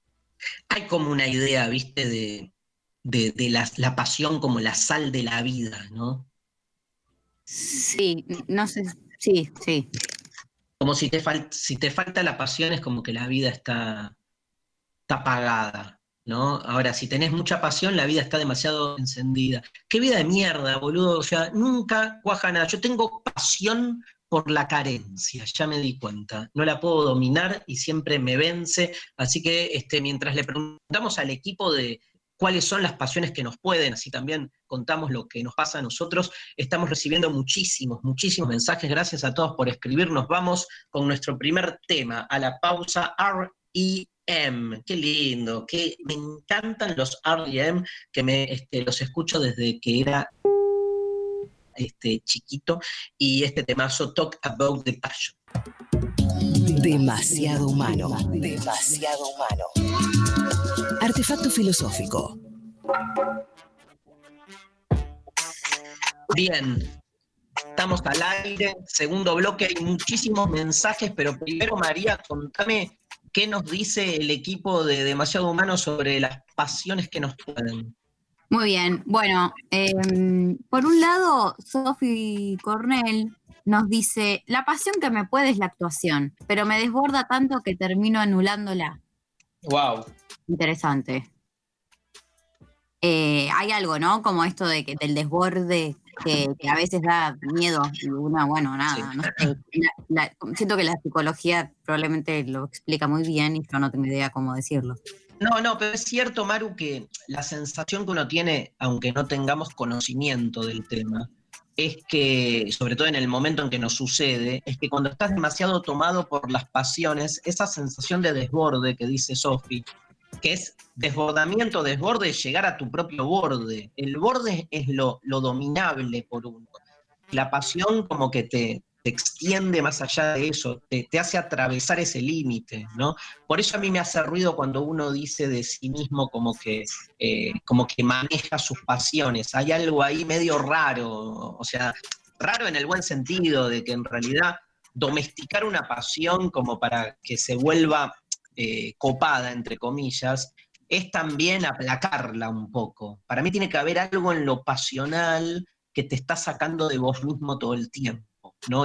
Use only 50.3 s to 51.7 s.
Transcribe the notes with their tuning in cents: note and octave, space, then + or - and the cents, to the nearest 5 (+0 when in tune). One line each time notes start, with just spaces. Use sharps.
G4 +45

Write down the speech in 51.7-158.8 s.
este, chiquito, y este temazo, Talk About the Passion. Demasiado humano, demasiado humano. Artefacto filosófico. Bien, estamos al aire, segundo bloque, hay muchísimos mensajes, pero primero María, contame qué nos dice el equipo de Demasiado Humano sobre las pasiones que nos pueden. Muy bien, bueno, em, por un lado, Sophie Cornell nos dice, la pasión que me puede es la actuación, pero me desborda tanto que termino anulándola. Wow. Interesante. Eh, hay algo, ¿no? Como esto de que del desborde que, a veces da miedo y una, bueno, nada, no sé. siento que la psicología probablemente lo explica muy bien y yo no tengo idea cómo decirlo. No, no, pero es cierto, Maru, que la sensación que uno tiene, aunque no tengamos conocimiento del tema, es que, sobre todo en el momento en que nos sucede, es que cuando estás demasiado tomado por las pasiones, esa sensación de desborde que dice Sofi, que es desbordamiento, desborde, llegar a tu propio borde. El borde es lo, dominable por uno. La pasión como que te, extiende más allá de eso, te, hace atravesar ese límite, ¿no? Por eso a mí me hace ruido cuando uno dice de sí mismo como que, eh, como que maneja sus pasiones. Hay algo ahí medio raro, o sea, raro en el buen sentido, de que en realidad domesticar una pasión como para que se vuelva eh, copada, entre comillas, es también aplacarla un poco. Para mí tiene que haber algo en lo pasional que te está sacando de vos mismo todo el tiempo, ¿no?